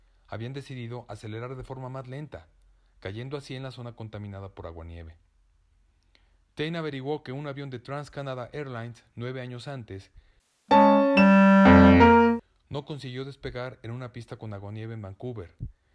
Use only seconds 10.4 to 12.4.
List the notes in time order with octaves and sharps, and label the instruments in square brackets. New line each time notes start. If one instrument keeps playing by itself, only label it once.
[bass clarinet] G#3 [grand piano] C#4 A5
[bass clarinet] G3 [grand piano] E7
[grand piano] F2
[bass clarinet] A#3 [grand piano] A#4